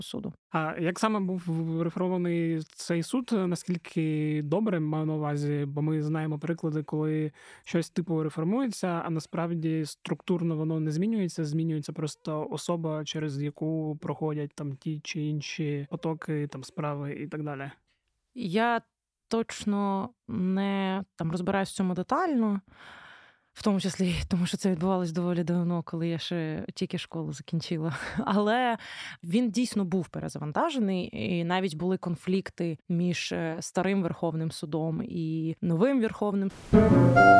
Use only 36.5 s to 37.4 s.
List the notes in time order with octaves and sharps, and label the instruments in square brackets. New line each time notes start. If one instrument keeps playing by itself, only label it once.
[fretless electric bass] F2 G#3 A3
B2 F3 C#4
[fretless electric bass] G2 [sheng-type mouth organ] F5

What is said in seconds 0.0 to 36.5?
суду. А як саме був реформований цей суд? Наскільки добре маю на увазі? Бо ми знаємо приклади, коли щось типу реформується, а насправді структурно воно не змінюється. Змінюється просто особа, через яку проходять там ті чи інші потоки, там справи і так далі. Я точно не там розбираюсь в цьому детально, в тому числі, тому що це відбувалось доволі давно, коли я ще тільки школу закінчила. Але він дійсно був перезавантажений, і навіть були конфлікти між е, старим Верховним судом і новим Верховним